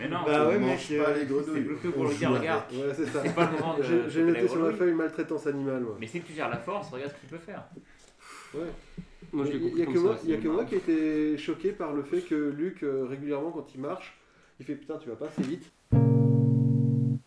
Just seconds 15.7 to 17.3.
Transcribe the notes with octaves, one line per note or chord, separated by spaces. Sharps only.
A#2 C#3 A#3